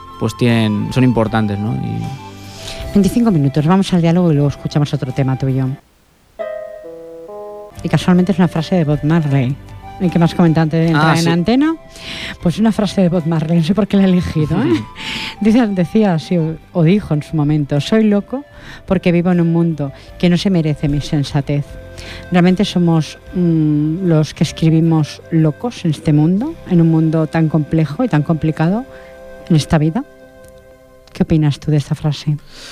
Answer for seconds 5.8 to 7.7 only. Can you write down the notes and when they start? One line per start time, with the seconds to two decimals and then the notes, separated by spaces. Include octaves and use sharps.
6.39 C5 D#5 E5
6.84 E3
7.28 G#3